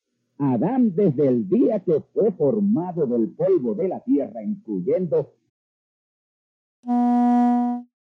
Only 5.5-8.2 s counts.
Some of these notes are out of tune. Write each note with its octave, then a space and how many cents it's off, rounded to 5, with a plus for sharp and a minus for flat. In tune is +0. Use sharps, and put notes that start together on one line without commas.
B3 -30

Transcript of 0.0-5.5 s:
Adán desde el día que fue formado del polvo de la tierra, incluyendo